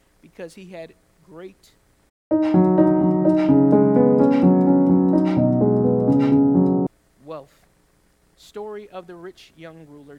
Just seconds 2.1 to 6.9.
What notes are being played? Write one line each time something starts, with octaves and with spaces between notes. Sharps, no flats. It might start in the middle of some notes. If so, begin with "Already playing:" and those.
D#4
F#3
D#4
F#3
D#4
C#3
G#3
B3
C#4
F#3
C#4
F#3
D#4
B2
G#3
B3
C#3
C#3
F#3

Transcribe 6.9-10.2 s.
wealth. Story of the rich young ruler.